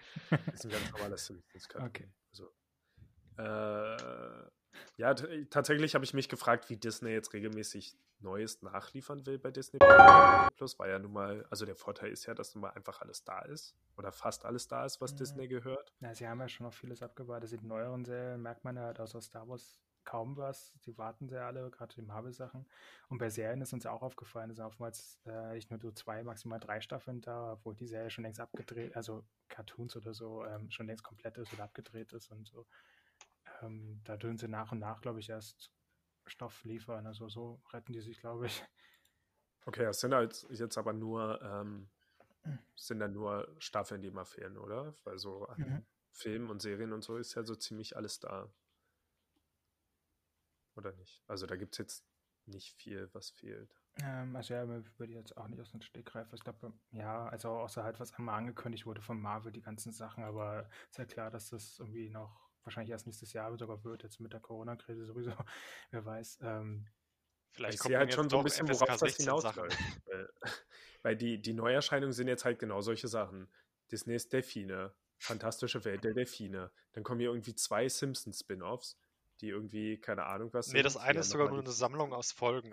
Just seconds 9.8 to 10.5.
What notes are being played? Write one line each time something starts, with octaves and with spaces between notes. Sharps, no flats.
C#5
F6
G5
C#6